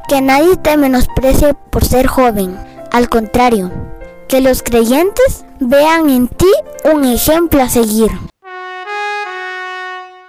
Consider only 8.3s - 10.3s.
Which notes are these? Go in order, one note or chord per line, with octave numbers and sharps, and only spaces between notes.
F#4
G#4
F#4